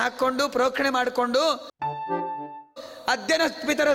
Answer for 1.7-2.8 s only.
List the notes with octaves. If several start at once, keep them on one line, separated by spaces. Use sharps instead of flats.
D3 A5
F3 D4 G4
D3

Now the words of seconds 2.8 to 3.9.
ಅದ್ಯನ ಸ್ಮಿತರ